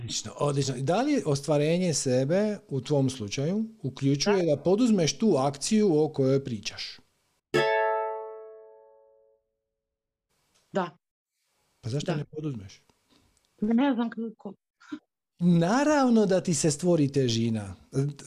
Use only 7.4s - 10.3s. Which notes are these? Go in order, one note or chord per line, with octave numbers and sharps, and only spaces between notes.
A4 C#5 E5 A5